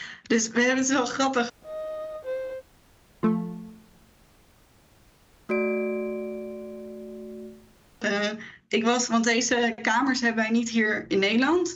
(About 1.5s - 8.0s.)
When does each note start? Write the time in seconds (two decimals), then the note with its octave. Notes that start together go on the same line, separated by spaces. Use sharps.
1.66 D#5
2.25 C5
3.23 F3 A3
5.49 A3 F#4 D5 D7